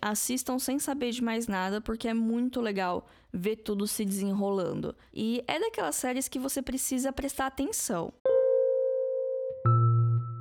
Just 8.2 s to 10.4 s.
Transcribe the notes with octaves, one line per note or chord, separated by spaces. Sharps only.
A#4 C5
A#2 E6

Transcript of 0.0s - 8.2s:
Assistam sem saber de mais nada, porque é muito legal ver tudo se desenrolando. E é daquelas séries que você precisa prestar atenção.